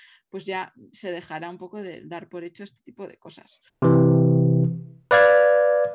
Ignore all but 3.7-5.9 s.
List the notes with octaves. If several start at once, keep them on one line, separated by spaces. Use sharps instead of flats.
C3 E3
B4 D5 F5 G#6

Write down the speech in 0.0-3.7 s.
pues ya se dejará un poco de dar por hecho este tipo de cosas.